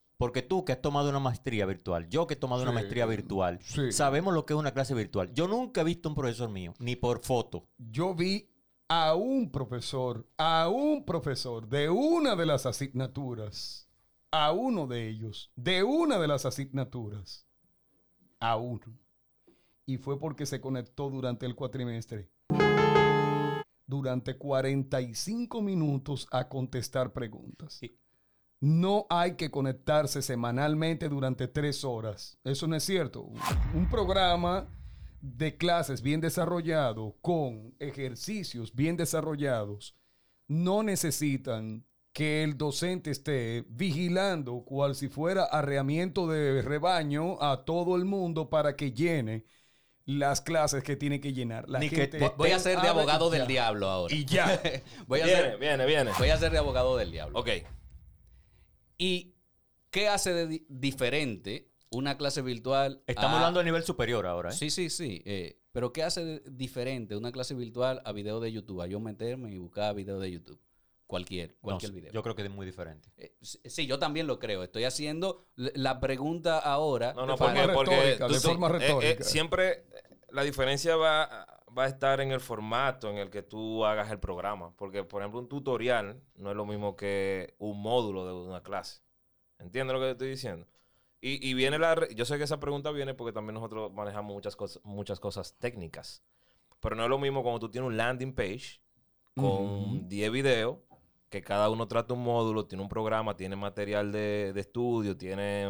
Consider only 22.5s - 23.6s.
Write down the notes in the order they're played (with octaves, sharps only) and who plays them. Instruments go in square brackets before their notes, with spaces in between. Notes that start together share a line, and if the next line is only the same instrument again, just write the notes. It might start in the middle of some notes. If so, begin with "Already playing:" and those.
Already playing: [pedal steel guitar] D3 F3 G#3
[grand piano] G#4
A4
G#4